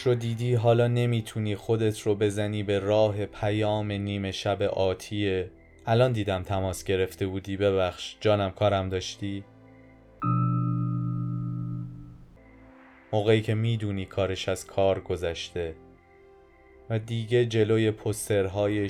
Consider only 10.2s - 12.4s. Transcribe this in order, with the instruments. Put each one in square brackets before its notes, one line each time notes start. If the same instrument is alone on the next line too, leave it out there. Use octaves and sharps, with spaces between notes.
[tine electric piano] B2 F3 D4 D#6 E6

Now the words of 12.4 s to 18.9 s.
موقعی که می‌دونی کارش از کار گذشته. و دیگه جلوی پسترهای